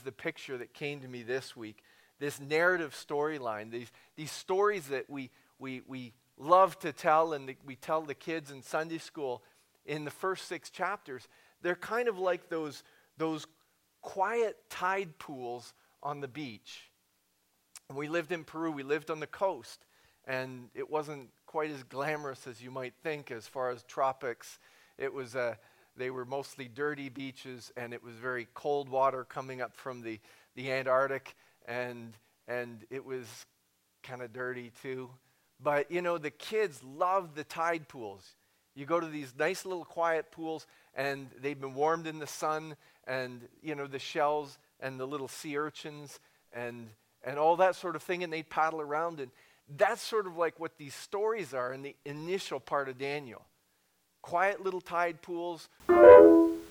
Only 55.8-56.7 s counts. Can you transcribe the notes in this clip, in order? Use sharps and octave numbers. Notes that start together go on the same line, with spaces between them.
F4
D5
B4
G#4
E4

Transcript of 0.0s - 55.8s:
the picture that came to me this week this narrative storyline, these, these stories that we, we, we love to tell and the, we tell the kids in Sunday school in the first six chapters, they're kind of like those, those quiet tide pools on the beach. We lived in Peru, we lived on the coast, and it wasn't quite as glamorous as you might think as far as tropics. It was uh, they were mostly dirty beaches, and it was very cold water coming up from the, the Antarctic, and, and it was kind of dirty too. But, you know, the kids love the tide pools. You go to these nice little quiet pools, and they've been warmed in the sun, and, you know, the shells and the little sea urchins and, and all that sort of thing, and they paddle around. And that's sort of like what these stories are in the initial part of Daniel. Quiet little tide pools